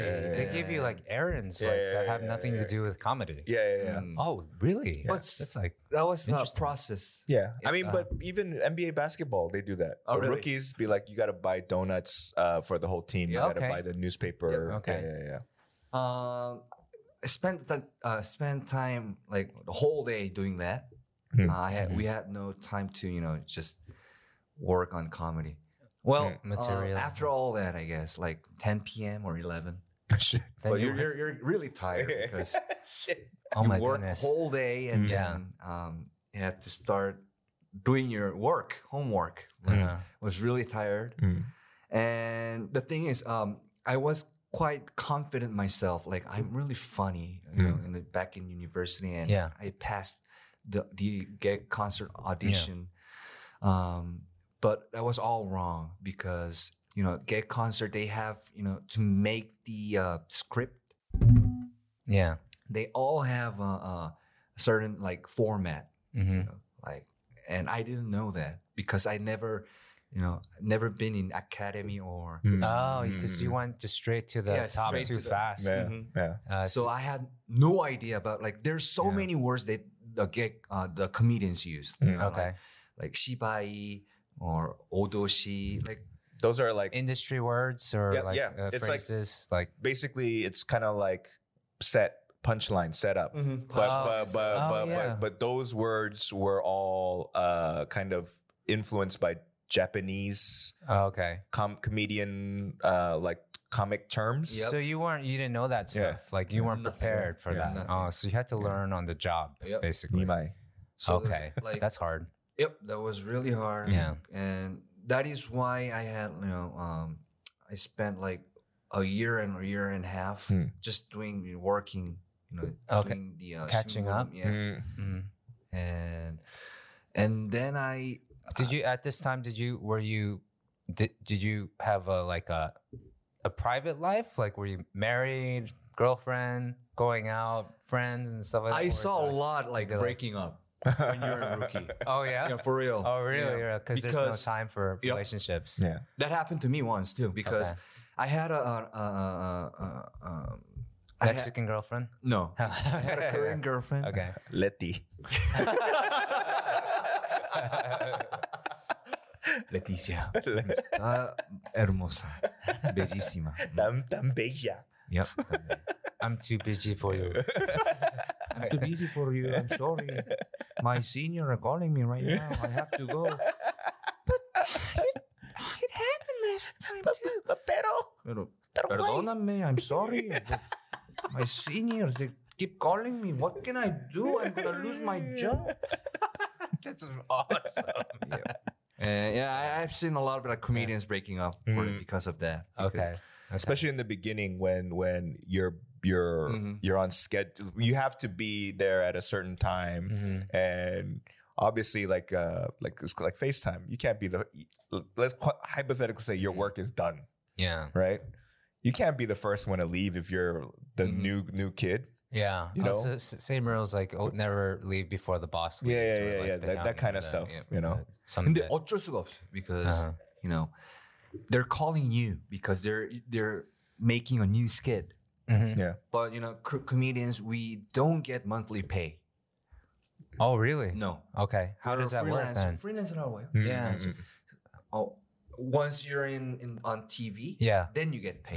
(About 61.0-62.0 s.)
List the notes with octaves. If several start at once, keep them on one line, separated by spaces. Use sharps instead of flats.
C4
A#2
B3
G#2
B3